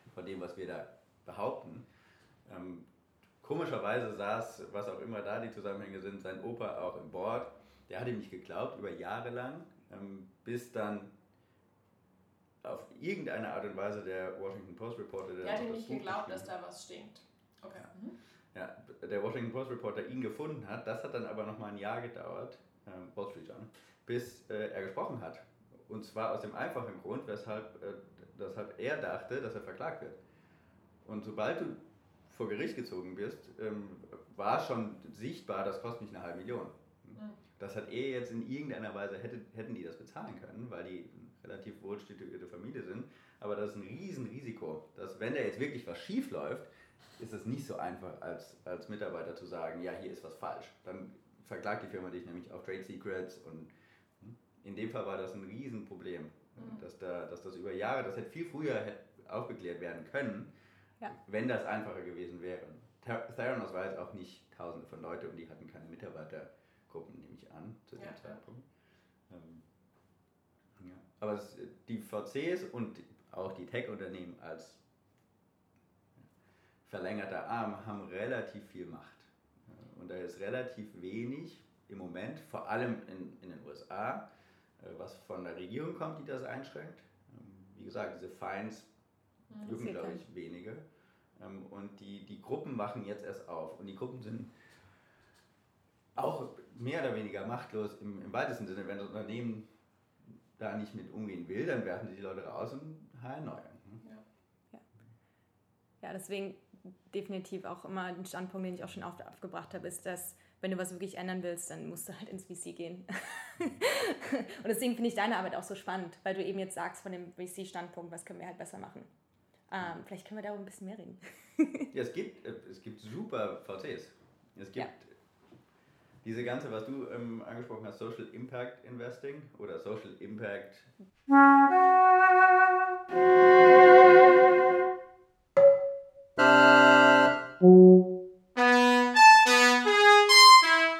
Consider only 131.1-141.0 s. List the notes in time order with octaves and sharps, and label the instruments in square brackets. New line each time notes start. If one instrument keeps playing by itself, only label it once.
[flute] C#4
F#4
[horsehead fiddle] F#4 C5
[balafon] C#5
[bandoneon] C3 D4 C5 E5 F6 F#6
[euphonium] F#3
[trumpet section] B3
A5
B3
G#4
C6
E4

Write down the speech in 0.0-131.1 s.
von dem, was wir da behaupten. Ähm, komischerweise saß, was auch immer da die Zusammenhänge sind, sein Opa auch im Board. Der hat ihm nicht geglaubt, über Jahre lang, ähm, bis dann auf irgendeine Art und Weise der Washington Post Reporter. Der, der hat ihm nicht geglaubt, dass da was stinkt. Okay. Ja. Mhm. ja. der Washington Post Reporter ihn gefunden hat. Das hat dann aber noch mal ein Jahr gedauert, ähm, Wall Street Journal, bis äh, er gesprochen hat. Und zwar aus dem einfachen Grund, weshalb, äh, weshalb er dachte, dass er verklagt wird. Und sobald du vor Gericht gezogen wirst, ähm, war schon sichtbar, das kostet mich eine halbe Million. Das hat er jetzt in irgendeiner Weise, hätte, hätten die das bezahlen können, weil die relativ wohlstituierte Familie sind. Aber das ist ein Riesenrisiko, dass wenn da jetzt wirklich was schief läuft, ist es nicht so einfach als, als Mitarbeiter zu sagen, ja, hier ist was falsch. Dann verklagt die Firma dich nämlich auf Trade Secrets und in dem Fall war das ein Riesenproblem, mhm. dass, da, dass das über Jahre, das hätte viel früher aufgeklärt werden können, ja. wenn das einfacher gewesen wäre. Theranos war jetzt auch nicht tausende von Leute und die hatten keine Mitarbeitergruppen, nehme ich an, zu dem ja, Zeitpunkt. Ähm, ja. Aber es, die VCs und auch die Tech-Unternehmen als verlängerter Arm haben relativ viel Macht. Und da ist relativ wenig im Moment, vor allem in, in den USA, äh, was von der Regierung kommt, die das einschränkt. Ähm, wie gesagt, diese Fines jucken, glaube ich, wenige. Ähm, und die, die Gruppen wachen jetzt erst auf. Und die Gruppen sind auch mehr oder weniger machtlos im, im weitesten Sinne. Wenn das Unternehmen da nicht mit umgehen will, dann werfen sie die Leute raus und heilen neu. Ja. Ja. ja, deswegen definitiv auch immer ein Standpunkt, den ich auch schon oft aufgebracht habe, ist, dass wenn du was wirklich ändern willst, dann musst du halt ins VC gehen. und deswegen finde ich deine Arbeit auch so spannend, weil du eben jetzt sagst von dem VC-Standpunkt, was können wir halt besser machen. Ähm, vielleicht können wir darüber ein bisschen mehr reden. ja, es gibt, äh, es gibt super VCs. Es gibt ja. diese ganze, was du ähm, angesprochen hast, Social Impact Investing oder Social Impact